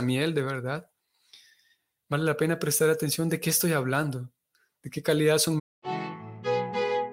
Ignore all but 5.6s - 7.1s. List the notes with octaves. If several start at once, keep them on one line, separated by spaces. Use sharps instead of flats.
C#3 E3 G#3 F#4 A4
A2 F#3
B2 G#4 B4
F#3
B2 G#3 G#4 B4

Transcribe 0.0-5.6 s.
a miel de verdad. Vale la pena prestar atención de qué estoy hablando de qué calidad son